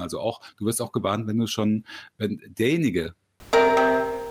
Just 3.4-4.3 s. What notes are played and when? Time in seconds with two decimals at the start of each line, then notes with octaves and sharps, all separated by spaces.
3.53 C3 A#4
3.77 C3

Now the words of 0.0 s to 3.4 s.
Also auch, du wirst auch gewarnt, wenn du schon, wenn derjenige,